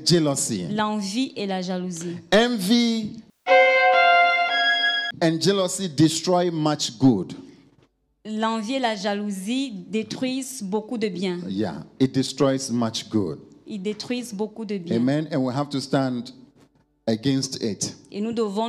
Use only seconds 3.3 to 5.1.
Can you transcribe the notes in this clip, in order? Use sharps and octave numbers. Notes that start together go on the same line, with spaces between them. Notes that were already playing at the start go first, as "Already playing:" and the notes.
C5 F#5
F5
G#6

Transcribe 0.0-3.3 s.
jealousy. L'envie et la jalousie. Envy